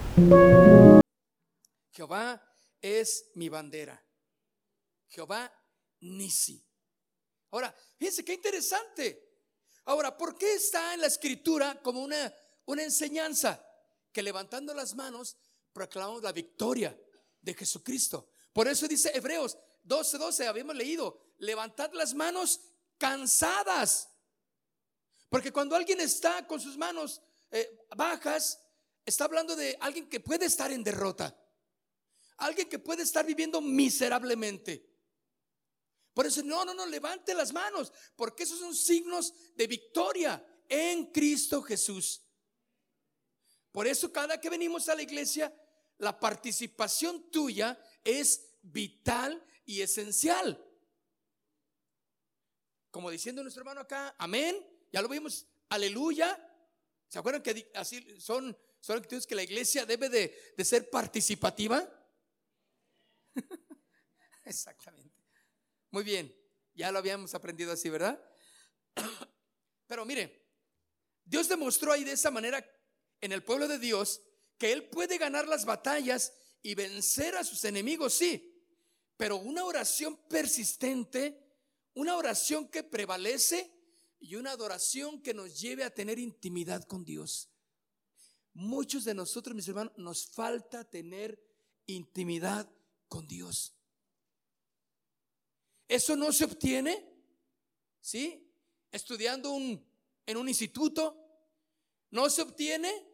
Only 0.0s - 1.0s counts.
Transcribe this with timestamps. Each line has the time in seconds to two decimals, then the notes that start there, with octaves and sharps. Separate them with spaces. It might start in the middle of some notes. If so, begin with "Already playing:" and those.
0.17 F3
0.31 C#5
0.52 B2
0.65 G#3
0.85 D#4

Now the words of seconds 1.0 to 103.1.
Jehová es mi bandera. Jehová Nisi. Ahora, fíjense qué interesante. Ahora, ¿por qué está en la escritura como una, una enseñanza? Que levantando las manos proclamamos la victoria de Jesucristo. Por eso dice Hebreos 12:12, 12, habíamos leído, levantad las manos cansadas porque cuando alguien está con sus manos eh, bajas, está hablando de alguien que puede estar en derrota. Alguien que puede estar viviendo miserablemente. Por eso, no, no, no, levante las manos, porque esos son signos de victoria en Cristo Jesús. Por eso cada que venimos a la iglesia, la participación tuya es vital y esencial. Como diciendo nuestro hermano acá, amén. Ya lo vimos, aleluya. ¿Se acuerdan que así son, son actitudes que la iglesia debe de, de ser participativa? Exactamente. Muy bien, ya lo habíamos aprendido así, ¿verdad? Pero mire, Dios demostró ahí de esa manera en el pueblo de Dios que Él puede ganar las batallas y vencer a sus enemigos, sí. Pero una oración persistente, una oración que prevalece, y una adoración que nos lleve a tener intimidad con Dios. Muchos de nosotros, mis hermanos, nos falta tener intimidad con Dios. Eso no se obtiene, ¿sí? Estudiando en un instituto, no se obtiene